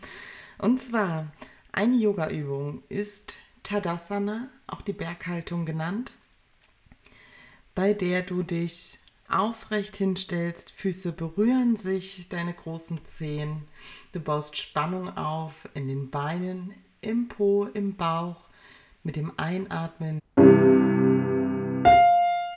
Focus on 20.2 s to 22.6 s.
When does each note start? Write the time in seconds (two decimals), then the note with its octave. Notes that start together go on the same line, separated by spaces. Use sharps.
20.37 G2 C3 E3
21.85 F5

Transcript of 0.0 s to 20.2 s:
Und zwar, eine Yoga-Übung ist Tadasana, auch die Berghaltung genannt, bei der du dich aufrecht hinstellst, Füße berühren sich, deine großen Zehen. Du baust Spannung auf in den Beinen, im Po, im Bauch. Mit dem Einatmen